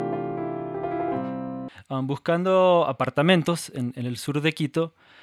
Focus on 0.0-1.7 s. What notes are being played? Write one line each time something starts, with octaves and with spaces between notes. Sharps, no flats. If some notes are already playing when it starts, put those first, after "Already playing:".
Already playing: C3 E3 A3 D4 F4 G4
F4
E4
G4
F4
E4
F4
G4
C3 G3 C4 F4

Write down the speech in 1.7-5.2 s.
buscando apartamentos en, en el sur de Quito